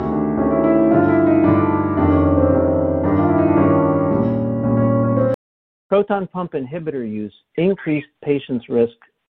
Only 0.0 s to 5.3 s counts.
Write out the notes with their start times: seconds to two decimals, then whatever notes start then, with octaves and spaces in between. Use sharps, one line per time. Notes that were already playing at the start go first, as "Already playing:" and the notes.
Already playing: D2 C3 D#3 F#4
0.11 D4
0.37 D2 C3 D#3 C#4
0.51 E4
0.64 E4
0.91 G2 D3 F4
1.08 E4
1.26 D#4
1.44 G2 D3 D4
1.97 F2 C3 D#3 D4
2.10 C#4
2.24 C#4
2.37 C4
2.50 F2 C3 D#3 D4
3.04 G2 D#3 D4
3.19 F4
3.28 E4
3.38 D#4
3.47 D4
3.56 G2 D#3 C#4
4.10 C2 A#2
4.63 C2 A#2 C#4
4.77 C#4
5.04 C#4
5.16 C4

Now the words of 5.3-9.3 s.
Proton pump inhibitor use increased patients' risk